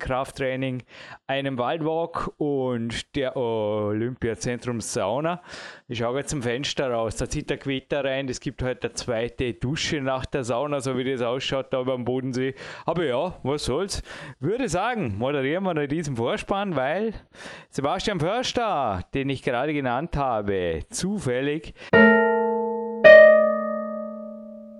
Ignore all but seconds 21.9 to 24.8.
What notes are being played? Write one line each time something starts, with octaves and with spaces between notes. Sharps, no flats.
A3 A#4
D5 D#5